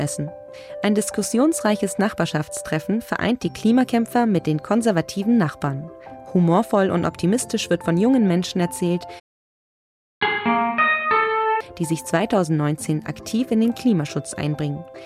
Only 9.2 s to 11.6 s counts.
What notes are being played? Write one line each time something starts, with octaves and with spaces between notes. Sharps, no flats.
G#4
A#3
D#5
A4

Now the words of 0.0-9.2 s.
essen. Ein diskussionsreiches Nachbarschaftstreffen vereint die Klimakämpfer mit den konservativen Nachbarn. Humorvoll und optimistisch wird von jungen Menschen erzählt,